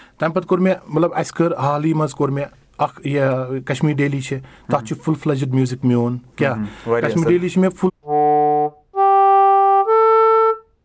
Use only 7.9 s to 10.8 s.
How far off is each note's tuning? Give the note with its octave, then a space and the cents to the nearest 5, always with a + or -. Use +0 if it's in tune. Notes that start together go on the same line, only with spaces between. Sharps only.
D3 +25
G4 +0
A4 +20